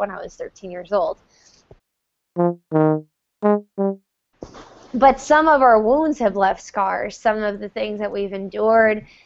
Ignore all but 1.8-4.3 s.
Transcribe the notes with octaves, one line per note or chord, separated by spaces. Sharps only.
F3
D#3
G#3
G3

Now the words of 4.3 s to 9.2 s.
but some of our wounds have left scars some of the things that we've endured.